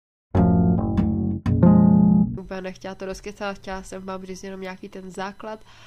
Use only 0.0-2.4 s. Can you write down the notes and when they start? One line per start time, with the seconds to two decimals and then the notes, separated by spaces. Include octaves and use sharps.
0.35 D1 A1 F#2 F3
0.78 F#1
0.97 D2 F#3
1.46 F#1 B1
1.63 F3 G#3